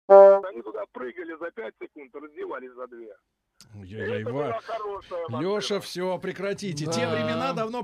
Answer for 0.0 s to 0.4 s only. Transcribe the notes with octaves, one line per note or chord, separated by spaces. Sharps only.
G3